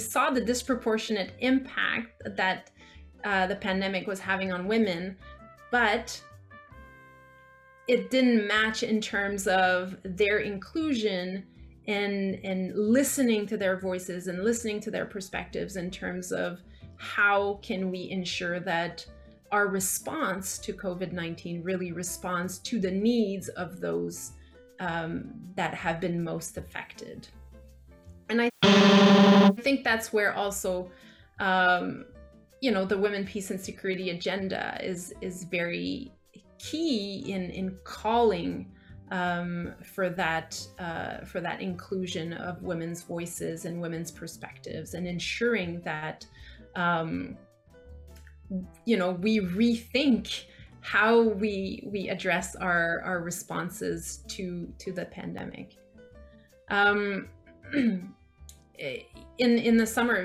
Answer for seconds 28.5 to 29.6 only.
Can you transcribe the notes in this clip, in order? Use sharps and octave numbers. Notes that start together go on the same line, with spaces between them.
G3 G#3